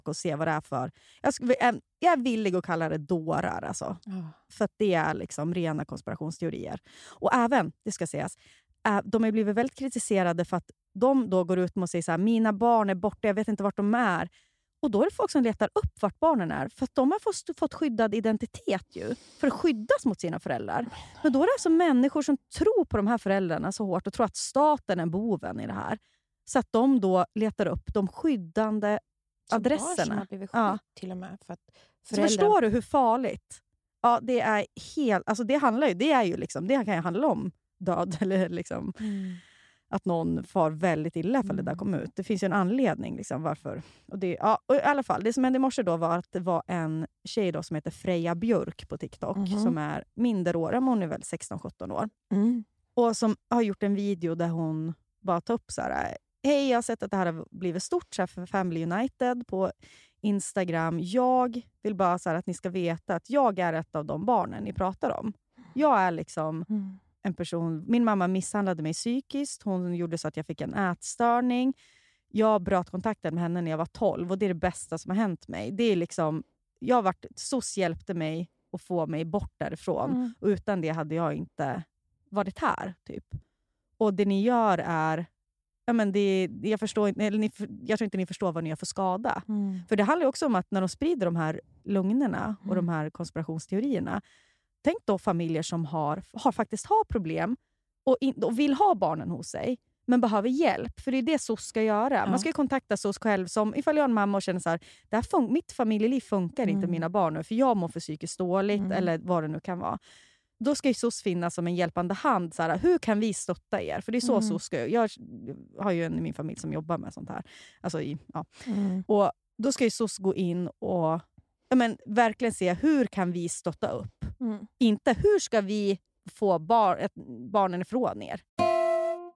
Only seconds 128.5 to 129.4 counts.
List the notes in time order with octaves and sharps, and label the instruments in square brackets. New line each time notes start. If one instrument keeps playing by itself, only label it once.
[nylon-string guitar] F4 [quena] E5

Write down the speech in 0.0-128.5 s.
och se vad det är för... Jag, jag är villig att kalla det dårar. Alltså. Ja. För det är liksom rena konspirationsteorier. Och även, det ska sägas, de har blivit väldigt kritiserade för att de då går ut och säger så här, mina barn är borta, jag vet inte vart de är. Och då är det folk som letar upp vart barnen är, för att de har fått, fått skyddad identitet ju, för att skyddas mot sina föräldrar. Men då är det alltså människor som tror på de här föräldrarna så hårt och tror att staten är boven i det här. Så att de då letar upp de skyddande Så Barn adresserna. har blivit Ja. till och med. För att Så föräldrar... förstår du hur farligt? Ja, det är helt... Alltså det handlar ju, det är ju liksom, det kan ju handla om död eller liksom Mm. Att någon far väldigt illa för det där kom ut. Det finns ju en anledning liksom varför. Och det, ja, och I alla fall, det som hände i morse då var att det var en tjej då som heter Freja Björk på TikTok, Mhm. som är minderårig, hon är väl 16-17 år. Mm. Och som har gjort en video där hon bara tar upp så här. Hej, jag har sett att det här har blivit stort så här för Family United på Instagram. Jag vill bara så här att ni ska veta att jag är ett av de barnen ni pratar om. Jag är liksom Mm. En person... Min mamma misshandlade mig psykiskt. Hon gjorde så att jag fick en ätstörning. Jag bröt kontakten med henne när jag var 12 och det är det bästa som har hänt mig. Det är liksom, jag har varit, SOS hjälpte mig att få mig bort därifrån. Mm. Och utan det hade jag inte varit här. typ. Och det ni gör är ja, men det, jag, förstår, inte- eller ni, jag tror inte ni förstår vad ni gör för skada. För det handlar också om att när de sprider de här lögnerna och de här konspirationsteorierna. Tänk då familjer som har, har faktiskt har problem och, in, och vill ha barnen hos sig, men behöver hjälp. För det är det SOS ska göra. Man ska ju kontakta SOS själv. Som ifall jag är en mamma och känner så här, det här fun- mitt familjeliv funkar inte med mina barn nu, för jag mår för psykiskt dåligt, eller vad det nu kan vara. Då ska ju SOS finnas som en hjälpande hand. Så här, hur kan vi stötta er? För det är så SOS ska. Jag har ju en i min familj som jobbar med sånt här. Alltså i, ja. Och Då ska ju SOS gå in och ja, men, verkligen se hur kan vi stötta upp. Mm. Inte hur ska vi få bar, barnen ifrån er.